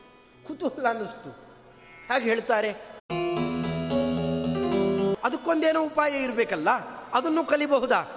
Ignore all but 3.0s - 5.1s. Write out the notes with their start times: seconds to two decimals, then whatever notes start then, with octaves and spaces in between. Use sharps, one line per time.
3.10 E3 F4
3.37 E2 E4
3.64 E2 E4
3.90 E2 C#4
4.17 E2
4.44 E2
4.55 G4
4.63 F4
4.72 G3 E4
4.98 G3